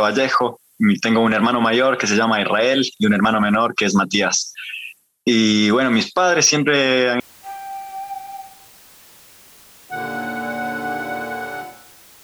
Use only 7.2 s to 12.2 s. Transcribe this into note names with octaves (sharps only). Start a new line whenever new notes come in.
G5
D#2 A#2 D3 F#5